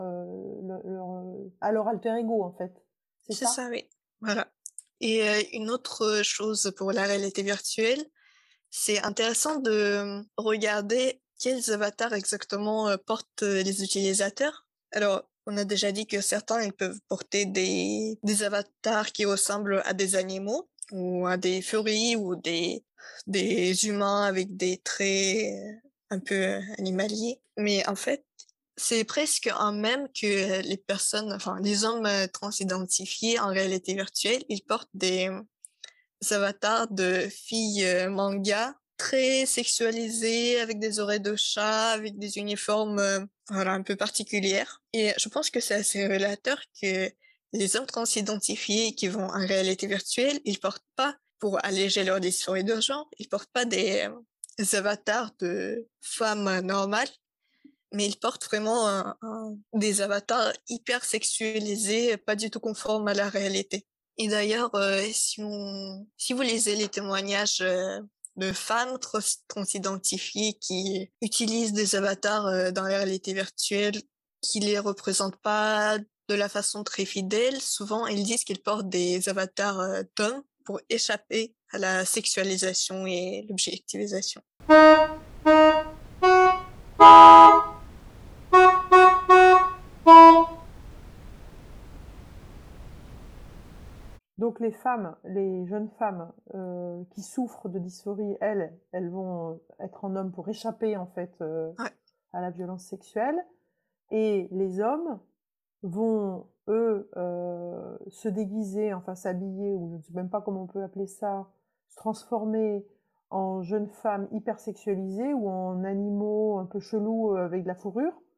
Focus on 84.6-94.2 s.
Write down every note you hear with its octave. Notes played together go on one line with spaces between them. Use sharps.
D#4
D#4
F#4
E4 G#4
F#4
F#4
F#4
E4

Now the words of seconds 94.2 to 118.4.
Donc les femmes, les jeunes femmes euh, qui souffrent de dysphorie, elles, elles vont être en homme pour échapper en fait euh, à la violence sexuelle, et les hommes vont eux euh, se déguiser, enfin s'habiller, ou je ne sais même pas comment on peut appeler ça, se transformer en jeunes femmes hypersexualisées ou en animaux un peu chelous avec de la fourrure,